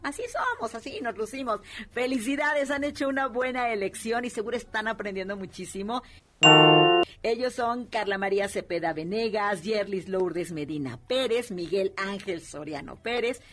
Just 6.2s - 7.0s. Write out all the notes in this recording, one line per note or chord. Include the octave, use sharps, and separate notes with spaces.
D#3 F3 F#4 A4 F7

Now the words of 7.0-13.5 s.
Ellos son Carla María Cepeda Venegas, Yerlis Lourdes Medina Pérez, Miguel Ángel Soriano Pérez.